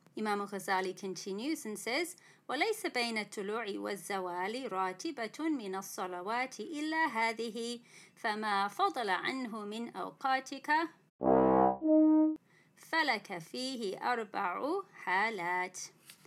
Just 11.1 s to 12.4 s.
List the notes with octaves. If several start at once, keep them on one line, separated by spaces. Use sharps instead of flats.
C2
D#4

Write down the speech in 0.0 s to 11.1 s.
Imam Ghazali continues and says, وليس بين الطلوع والزوال راتبة من الصلوات إلا هذه فما فضل عنه من أوقاتك